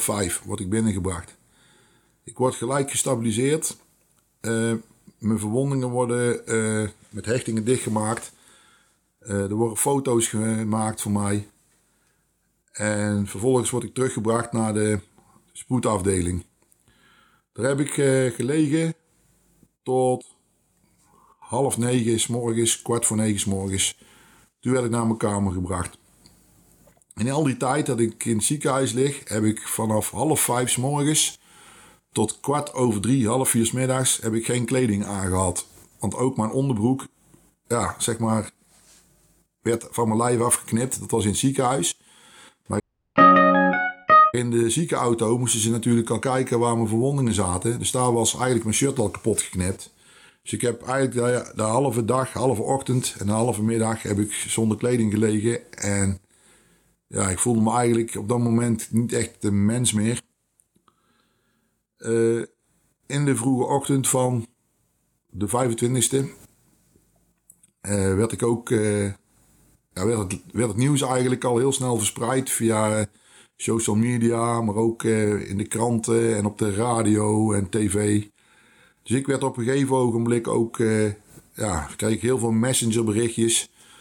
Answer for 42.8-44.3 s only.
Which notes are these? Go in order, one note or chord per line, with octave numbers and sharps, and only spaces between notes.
F#3 C#4 D#5
D#5
G#5
F#5
D#5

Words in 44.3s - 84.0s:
in de ziekenauto moesten ze natuurlijk al kijken waar mijn verwondingen zaten. Dus daar was eigenlijk mijn shirt al kapot geknipt. Dus ik heb eigenlijk de, de halve dag, halve ochtend en de halve middag heb ik zonder kleding gelegen. En ja, ik voelde me eigenlijk op dat moment niet echt een mens meer. Uh, in de vroege ochtend van de 25e uh, werd ik ook, uh, ja, werd, het, werd het nieuws eigenlijk al heel snel verspreid via social media, maar ook in de kranten en op de radio en tv. Dus ik werd op een gegeven ogenblik ook, ja, kreeg heel veel messengerberichtjes